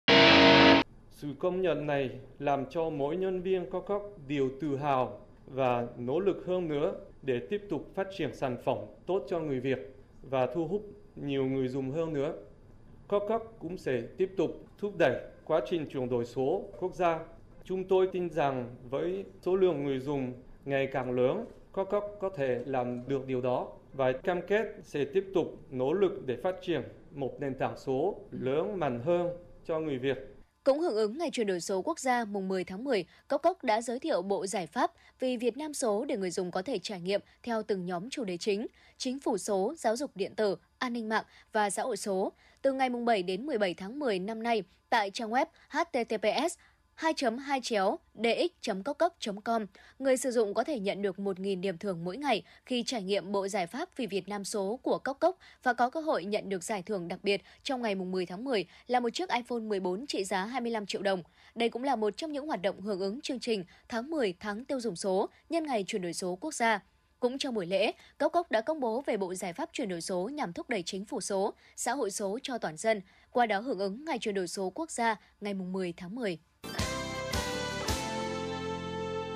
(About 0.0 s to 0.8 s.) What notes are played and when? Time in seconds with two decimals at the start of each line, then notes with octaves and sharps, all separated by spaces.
0.09 C#4 E4 A#4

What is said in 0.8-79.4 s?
Sự công nhận này làm cho mỗi nhân viên Cốc Cốc đều tự hào và nỗ lực hơn nữa để tiếp tục phát triển sản phẩm tốt cho người Việt và thu hút nhiều người dùng hơn nữa. Cốc cũng sẽ tiếp tục thúc đẩy quá trình chuyển đổi số quốc gia. Chúng tôi tin rằng với số lượng người dùng ngày càng lớn Cococ có thể làm được điều đó và cam kết sẽ tiếp tục nỗ lực để phát triển một nền tảng số lớn mạnh hơn cho người Việt. Cũng hưởng ứng Ngày chuyển đổi số quốc gia mùng 10 tháng 10, Cốc Cốc đã giới thiệu bộ giải pháp vì Việt Nam số để người dùng có thể trải nghiệm theo từng nhóm chủ đề chính, chính phủ số, giáo dục điện tử, an ninh mạng và xã hội số. Từ ngày mùng 7 đến 17 tháng 10 năm nay tại trang web https 2.2 chéo dx.cốc.com, người sử dụng có thể nhận được 1.000 điểm thưởng mỗi ngày khi trải nghiệm bộ giải pháp vì Việt Nam số của Cốc Cốc và có cơ hội nhận được giải thưởng đặc biệt trong ngày 10 tháng 10 là một chiếc iPhone 14 trị giá 25 triệu đồng. Đây cũng là một trong những hoạt động hưởng ứng chương trình tháng 10 tháng tiêu dùng số nhân ngày chuyển đổi số quốc gia. Cũng trong buổi lễ, Cốc Cốc đã công bố về bộ giải pháp chuyển đổi số nhằm thúc đẩy chính phủ số, xã hội số cho toàn dân, qua đó hưởng ứng ngày chuyển đổi số quốc gia ngày 10 tháng 10.